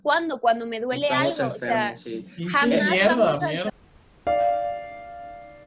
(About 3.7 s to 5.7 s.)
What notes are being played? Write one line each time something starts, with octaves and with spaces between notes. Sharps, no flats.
D5 F5